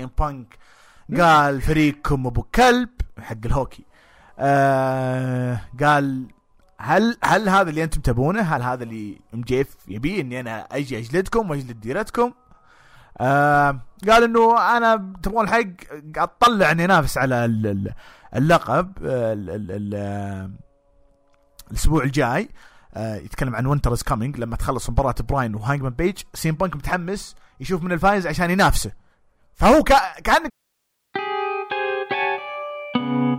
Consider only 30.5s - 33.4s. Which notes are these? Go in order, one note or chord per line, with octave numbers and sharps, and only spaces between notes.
G4 G#4
G4 G#4 C5 G#5
G4 C#5 F#5 G#5 A5
D5
C#3 B3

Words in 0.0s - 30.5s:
إم بانك. قال فريقكم أبو كلب حق الهوكي. آه قال هل هل هذا اللي أنتم تبونه؟ هل هذا اللي MJF يبيه إني أنا أجي أجلدكم وأجلد ديرتكم؟ آه قال إنه أنا تبغون الحق أطلع إني انافس على ال- ال- اللقب آه، آه، الأسبوع الجاي. يتكلم عن Winter Is Coming لما تخلص مباراة براين وهانجمان بيج سي ام بانك متحمس يشوف من الفايز عشان ينافسه. فهو كأ- كان